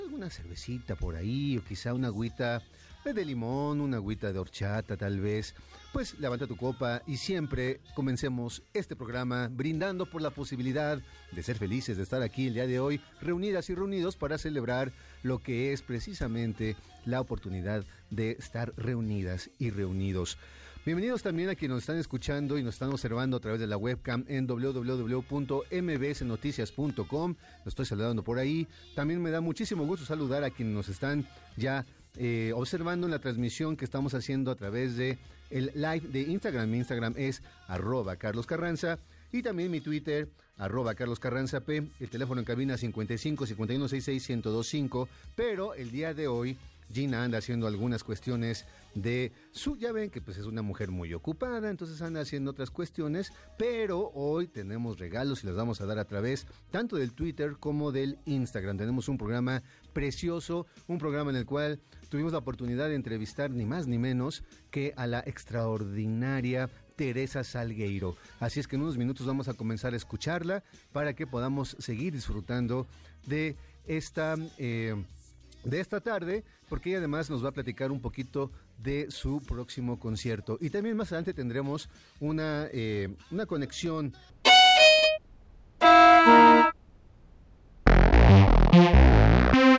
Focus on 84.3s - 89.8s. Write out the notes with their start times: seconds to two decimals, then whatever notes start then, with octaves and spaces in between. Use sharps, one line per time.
84.45 F#5
84.78 D#5
85.82 E4 F5
86.26 A#3 D#4 A#5
87.86 F1
88.12 A#1
88.29 G2
88.47 E1
88.73 F3
88.93 C2
89.12 A1
89.32 B1
89.53 C4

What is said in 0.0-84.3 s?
alguna cervecita por ahí, o quizá una agüita de limón, una agüita de horchata tal vez, pues levanta tu copa y siempre comencemos este programa brindando por la posibilidad de ser felices, de estar aquí el día de hoy, reunidas y reunidos para celebrar lo que es precisamente la oportunidad de estar reunidas y reunidos. Bienvenidos también a quienes nos están escuchando y nos están observando a través de la webcam en www.mbsnoticias.com. Lo estoy saludando por ahí. También me da muchísimo gusto saludar a quienes nos están ya eh, observando en la transmisión que estamos haciendo a través de el live de Instagram. Mi Instagram es arroba Carlos Carranza. Y también mi Twitter, arroba Carlos Carranza P, el teléfono en cabina 55 51 66 1025. Pero el día de hoy Gina anda haciendo algunas cuestiones de su, ya ven que pues es una mujer muy ocupada, entonces anda haciendo otras cuestiones, pero hoy tenemos regalos y los vamos a dar a través tanto del Twitter como del Instagram. Tenemos un programa precioso, un programa en el cual tuvimos la oportunidad de entrevistar ni más ni menos que a la extraordinaria Teresa Salgueiro. Así es que en unos minutos vamos a comenzar a escucharla para que podamos seguir disfrutando de esta... Eh, de esta tarde, porque ella además nos va a platicar un poquito de su próximo concierto. Y también más adelante tendremos una, eh, una conexión